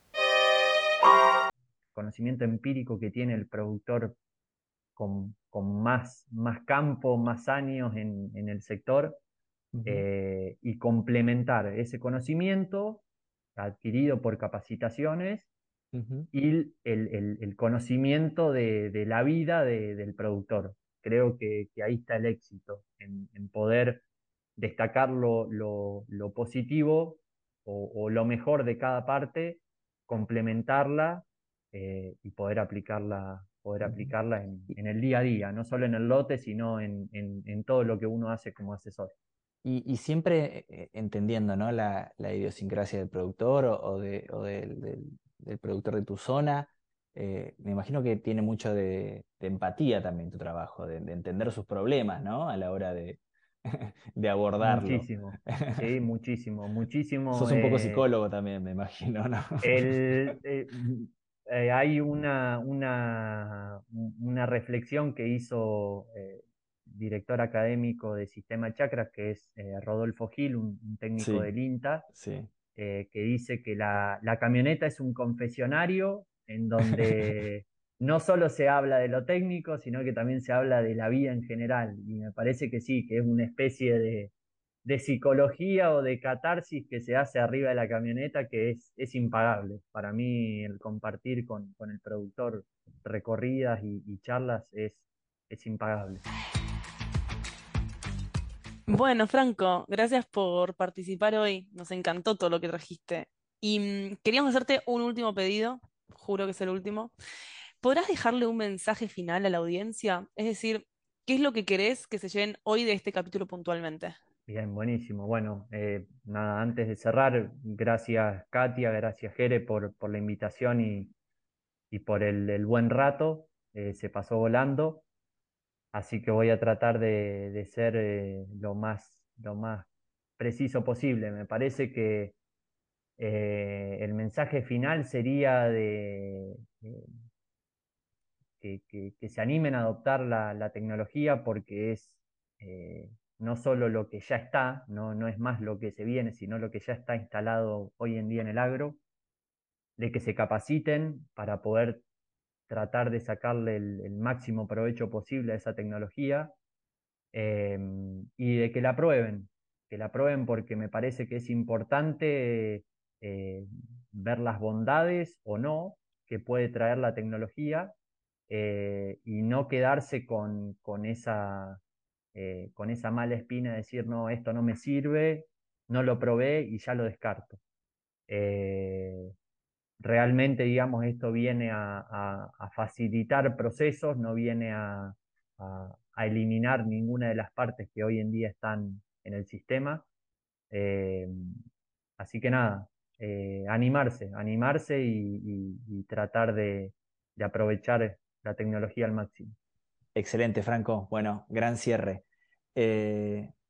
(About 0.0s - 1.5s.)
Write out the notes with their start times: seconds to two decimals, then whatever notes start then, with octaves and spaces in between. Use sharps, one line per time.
0.17 G4 C5 D5 D#5
1.03 G4 A#4 C5 E5 A#5 B5 C#6 D6